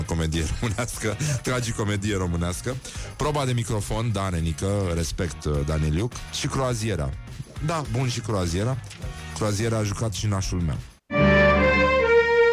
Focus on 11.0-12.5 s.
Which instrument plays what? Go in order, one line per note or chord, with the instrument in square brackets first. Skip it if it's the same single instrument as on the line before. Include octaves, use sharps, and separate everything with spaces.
[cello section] D2 D3 G3 D5
C5
A#4